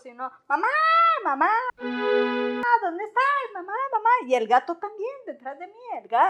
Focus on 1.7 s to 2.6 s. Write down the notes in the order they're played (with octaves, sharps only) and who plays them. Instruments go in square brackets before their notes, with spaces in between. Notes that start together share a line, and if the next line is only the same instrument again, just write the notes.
[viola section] B3 G#4 B4